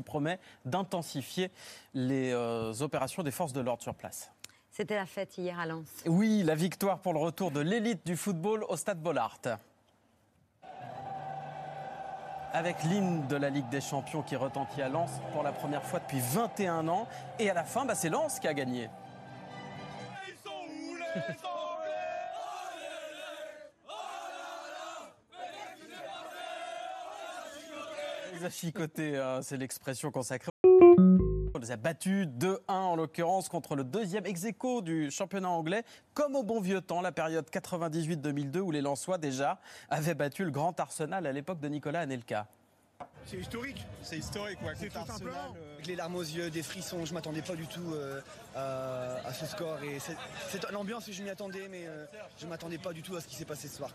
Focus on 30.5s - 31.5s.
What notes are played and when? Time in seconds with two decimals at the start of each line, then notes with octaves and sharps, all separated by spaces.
30.64 F#4
30.81 F4
30.98 F#3
31.19 G#1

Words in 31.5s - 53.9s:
On les a battus 2-1 en l'occurrence contre le deuxième ex aequo du championnat anglais, comme au bon vieux temps, la période 98-2002 où les Lensois déjà avaient battu le grand Arsenal à l'époque de Nicolas Anelka. C'est historique. C'est historique, ouais. C'est tout Arsenal, simplement. euh, Avec les larmes aux yeux, des frissons, je m'attendais pas du tout euh, à, à ce score. Et c'est- c'est l'ambiance, je m'y attendais, mais euh, je m'attendais pas du tout à ce qui s'est passé ce soir.